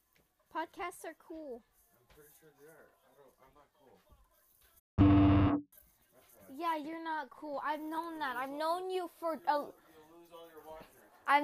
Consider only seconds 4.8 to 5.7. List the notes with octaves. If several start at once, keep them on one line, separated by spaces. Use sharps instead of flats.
E1 G2 D4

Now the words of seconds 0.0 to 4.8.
Podcasts are cool. I'm pretty sure they are. I don't. I'm not cool.